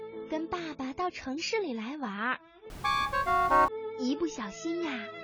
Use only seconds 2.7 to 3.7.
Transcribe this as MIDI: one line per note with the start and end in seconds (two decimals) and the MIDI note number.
2.84 3.05 80
2.84 3.05 85
2.84 3.05 86
3.13 3.21 72
3.13 3.21 73
3.13 3.21 85
3.26 3.47 66
3.26 3.47 77
3.50 3.64 61
3.50 3.64 63
3.50 3.64 66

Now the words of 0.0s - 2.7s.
跟爸爸到城市里来玩，